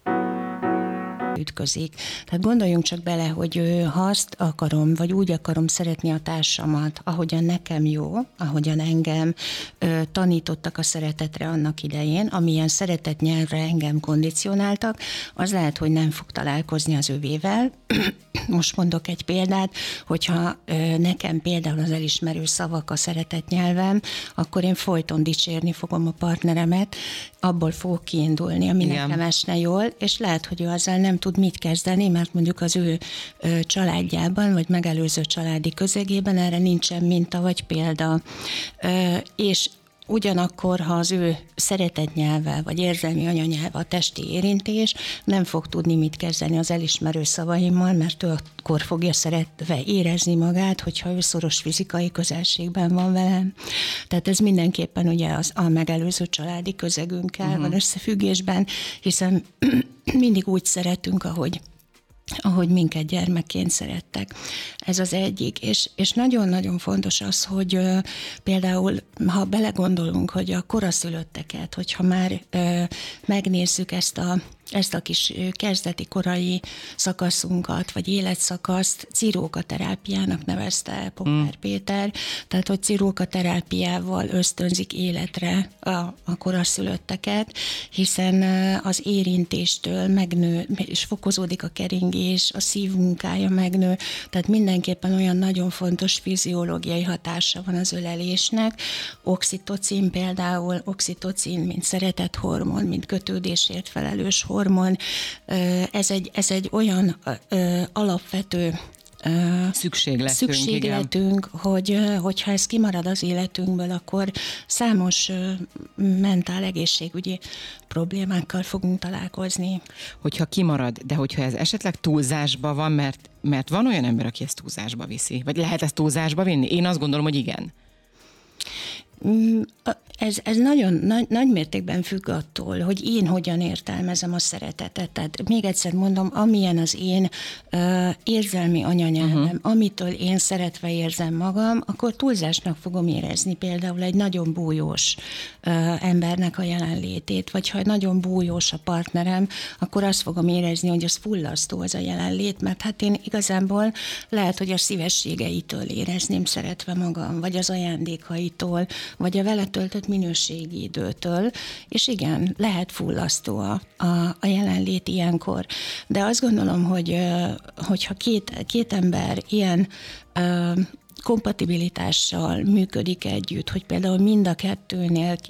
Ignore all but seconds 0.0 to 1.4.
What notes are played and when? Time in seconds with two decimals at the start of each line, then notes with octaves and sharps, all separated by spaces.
0.06 A2 F#3 B3
0.62 A2 F#3 B3
1.20 F#3 B3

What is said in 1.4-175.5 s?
ütközik. Tehát gondoljunk csak bele, hogy ha azt akarom, vagy úgy akarom szeretni a társamat, ahogyan nekem jó, ahogyan engem ö, tanítottak a szeretetre annak idején, amilyen szeretet nyelvre engem kondicionáltak, az lehet, hogy nem fog találkozni az övével. Most mondok egy példát, hogyha ö, nekem például az elismerő szavak a szeretet nyelvem, akkor én folyton dicsérni fogom a partneremet, abból fogok kiindulni, ami Igen. nekem esne jól, és lehet, hogy ő azzal nem tud mit kezdeni, mert mondjuk az ő családjában, vagy megelőző családi közegében erre nincsen minta vagy példa. És Ugyanakkor, ha az ő szeretett nyelve, vagy érzelmi anyanyelve a testi érintés, nem fog tudni mit kezdeni az elismerő szavaimmal, mert ő akkor fogja szeretve érezni magát, hogyha ő szoros fizikai közelségben van velem. Tehát ez mindenképpen ugye az a megelőző családi közegünkkel uh-huh. van összefüggésben, hiszen mindig úgy szeretünk, ahogy ahogy minket gyermekként szerettek. Ez az egyik. És, és nagyon-nagyon fontos az, hogy ö, például, ha belegondolunk, hogy a koraszülötteket, hogyha már ö, megnézzük ezt a ezt a kis kezdeti korai szakaszunkat, vagy életszakaszt cirókaterápiának nevezte Popper mm. Péter, tehát hogy cirókaterápiával ösztönzik életre a, a koraszülötteket, hiszen az érintéstől megnő, és fokozódik a keringés, a szívmunkája megnő, tehát mindenképpen olyan nagyon fontos fiziológiai hatása van az ölelésnek. Oxitocin például, oxitocin, mint szeretethormon, mint kötődésért felelős hormon, hormon, ez egy, ez egy olyan alapvető szükségletünk, szükségletünk hogy, hogyha ez kimarad az életünkből, akkor számos mentál egészségügyi problémákkal fogunk találkozni. Hogyha kimarad, de hogyha ez esetleg túlzásba van, mert, mert van olyan ember, aki ezt túlzásba viszi, vagy lehet ezt túlzásba vinni? Én azt gondolom, hogy igen. Mm, ez, ez nagyon nagy, nagy mértékben függ attól, hogy én hogyan értelmezem a szeretetet. Tehát még egyszer mondom, amilyen az én uh, érzelmi anyanyelvem, uh-huh. amitől én szeretve érzem magam, akkor túlzásnak fogom érezni például egy nagyon bújós uh, embernek a jelenlétét, vagy ha nagyon bújós a partnerem, akkor azt fogom érezni, hogy az fullasztó az a jelenlét, mert hát én igazából lehet, hogy a szívességeitől érezném szeretve magam, vagy az ajándékaitól, vagy a vele töltött minőségi időtől, és igen, lehet fullasztó a, a, a jelenlét ilyenkor. De azt gondolom, hogy hogyha két, két ember ilyen kompatibilitással működik együtt, hogy például mind a kettőnél